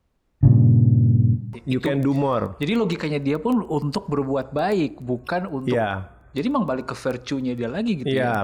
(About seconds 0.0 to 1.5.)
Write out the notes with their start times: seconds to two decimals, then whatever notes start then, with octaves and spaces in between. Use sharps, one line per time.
0.43 G2 A#2 C#3